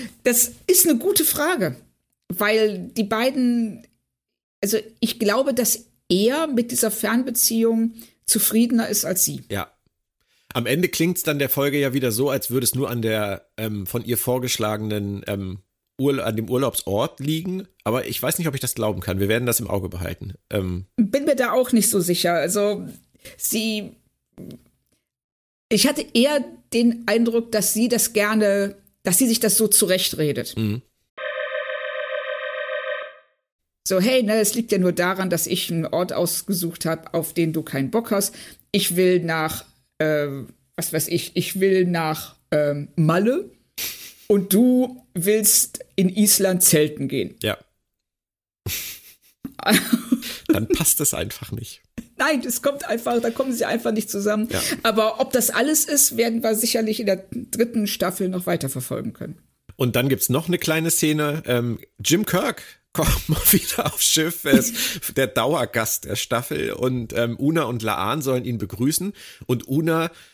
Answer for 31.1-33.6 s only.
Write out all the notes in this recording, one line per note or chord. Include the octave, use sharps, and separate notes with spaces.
C5 D5 D#5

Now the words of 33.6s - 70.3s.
So, hey, ne, es liegt ja nur daran, dass ich einen Ort ausgesucht habe, auf den du keinen Bock hast. Ich will nach, äh, was weiß ich, ich will nach ähm, Malle und du willst in Island zelten gehen. Ja. Dann passt es einfach nicht. Nein, das kommt einfach, da kommen sie einfach nicht zusammen. Ja. Aber ob das alles ist, werden wir sicherlich in der dritten Staffel noch weiter verfolgen können. Und dann gibt's noch eine kleine Szene. Ähm, Jim Kirk kommt mal wieder aufs Schiff. Er ist der Dauergast der Staffel und ähm, Una und Laan sollen ihn begrüßen. Und Una